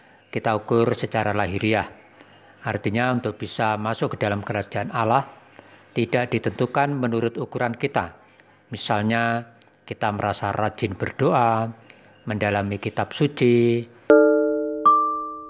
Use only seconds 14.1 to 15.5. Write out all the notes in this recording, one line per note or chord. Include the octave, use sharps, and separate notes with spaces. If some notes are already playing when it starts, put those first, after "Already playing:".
Already playing: D#4 A4 D5 F6
D6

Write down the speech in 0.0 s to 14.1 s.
kita ukur secara lahiriah. Artinya untuk bisa masuk ke dalam kerajaan Allah tidak ditentukan menurut ukuran kita. Misalnya kita merasa rajin berdoa, mendalami kitab suci,